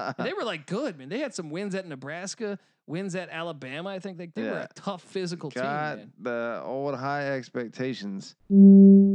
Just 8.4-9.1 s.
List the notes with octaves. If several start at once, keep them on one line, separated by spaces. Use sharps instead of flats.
G3